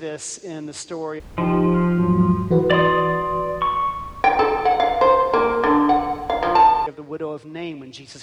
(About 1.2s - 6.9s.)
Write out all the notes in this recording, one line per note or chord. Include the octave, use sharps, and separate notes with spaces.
F3 D#4 G4
C6 F6
E2 G#2 F#3
E3 F#4 B4
D5 C6 D#6
C#6
G5
A4
F#5
F5
C5
A#3
D3
F#5
F5
F3
A5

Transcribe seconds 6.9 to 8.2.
of the widow of Nain when Jesus